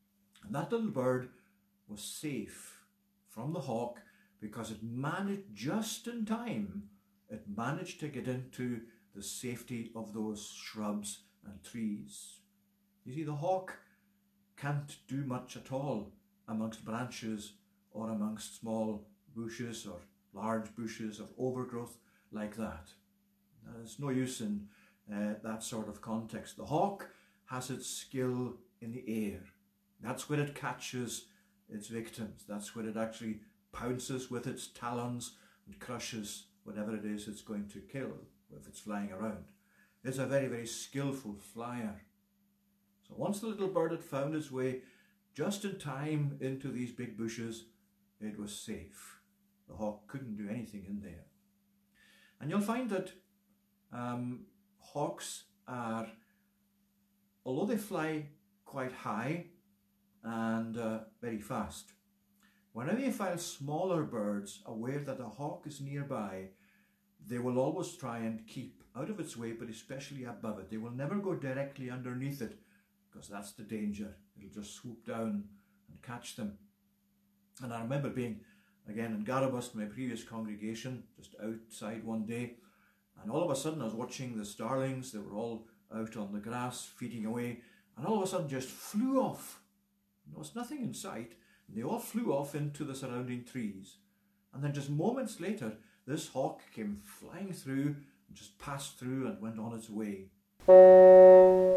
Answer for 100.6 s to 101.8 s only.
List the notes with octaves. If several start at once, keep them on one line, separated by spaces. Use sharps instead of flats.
F#3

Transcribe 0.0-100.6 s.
And that little bird was safe from the hawk because it managed just in time, it managed to get into the safety of those shrubs and trees. You see, the hawk can't do much at all amongst branches or amongst small bushes or large bushes of overgrowth like that. There's no use in uh, that sort of context. The hawk has its skill in the air. That's where it catches its victims. That's where it actually pounces with its talons and crushes whatever it is it's going to kill if it's flying around. It's a very, very skillful flyer. So once the little bird had found its way just in time into these big bushes, it was safe. The hawk couldn't do anything in there. And you'll find that um, hawks are, although they fly quite high and uh, very fast, whenever you find smaller birds aware that a hawk is nearby, they will always try and keep out of its way, but especially above it. They will never go directly underneath it because that's the danger. It'll just swoop down and catch them. And I remember being again in Garrabost, my previous congregation, just outside one day, and all of a sudden I was watching the starlings, they were all out on the grass feeding away, and all of a sudden just flew off. There was nothing in sight, and they all flew off into the surrounding trees. And then just moments later, this hawk came flying through and just passed through and went on its way.